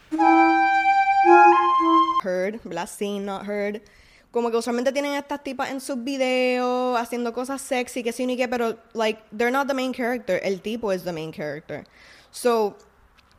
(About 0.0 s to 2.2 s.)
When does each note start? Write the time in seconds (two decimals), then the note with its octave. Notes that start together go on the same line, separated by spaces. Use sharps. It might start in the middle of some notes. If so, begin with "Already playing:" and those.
0.12 D#4
0.18 E4 G#5
0.23 G5
1.25 F4 G#5
1.52 C6
1.79 E4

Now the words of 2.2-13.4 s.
heard, ¿verdad? Seen, not heard. Como que usualmente tienen estas tipas en sus videos haciendo cosas sexy, que sí ni que, pero like they're not the main character, el tipo es the main character. So,